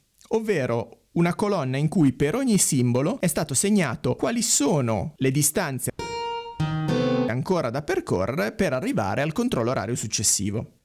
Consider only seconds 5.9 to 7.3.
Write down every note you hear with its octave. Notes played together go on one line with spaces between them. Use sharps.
A#4
D#3
C3 A3 B3 C4